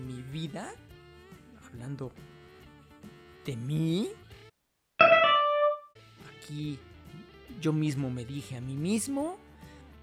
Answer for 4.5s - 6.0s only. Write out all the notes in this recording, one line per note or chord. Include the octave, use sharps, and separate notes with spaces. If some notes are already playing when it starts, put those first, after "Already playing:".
E5
E5
D5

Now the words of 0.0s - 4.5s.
mi vida, hablando de mí,